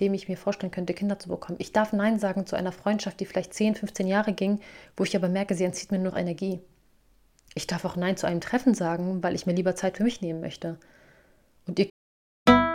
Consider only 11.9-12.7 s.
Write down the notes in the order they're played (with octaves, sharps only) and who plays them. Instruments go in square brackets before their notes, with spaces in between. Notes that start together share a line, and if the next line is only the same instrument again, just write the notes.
[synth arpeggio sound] G1 B3 B5 [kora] E4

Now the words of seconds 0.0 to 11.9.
dem ich mir vorstellen könnte, Kinder zu bekommen. Ich darf Nein sagen zu einer Freundschaft, die vielleicht 10, 15 Jahre ging, wo ich aber merke, sie entzieht mir nur Energie. Ich darf auch Nein zu einem Treffen sagen, weil ich mir lieber Zeit für mich nehmen möchte. Und ihr